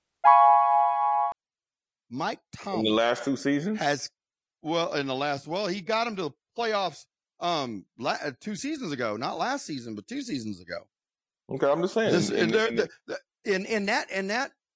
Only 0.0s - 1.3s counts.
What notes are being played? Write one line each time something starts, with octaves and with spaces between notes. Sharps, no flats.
F5 G#5 B5 C#6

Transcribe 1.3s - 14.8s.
Mike Mm. in the last two seasons, has well in the last well he got him to the playoffs um la- uh, two seasons ago, not last season, but two seasons ago. Okay, I'm just saying. This- in, in- in in that in that